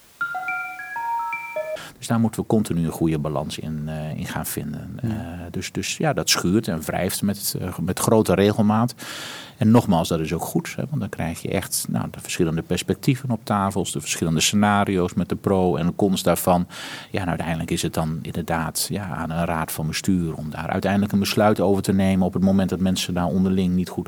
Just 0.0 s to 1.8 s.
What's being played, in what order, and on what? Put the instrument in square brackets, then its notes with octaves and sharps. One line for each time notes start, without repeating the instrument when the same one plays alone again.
[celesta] F6
F#5
D7
G#6
A#5
E6
D7
D#5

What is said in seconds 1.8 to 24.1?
Dus daar moeten we continu een goede balans in, uh, in gaan vinden. Uh, dus, dus ja, dat schuurt en wrijft met, uh, met grote regelmaat. En nogmaals, dat is ook goed, hè, want dan krijg je echt nou, de verschillende perspectieven op tafels, de verschillende scenario's met de pro en de cons daarvan. Ja, en uiteindelijk is het dan inderdaad ja, aan een raad van bestuur om daar uiteindelijk een besluit over te nemen op het moment dat mensen daar onderling niet goed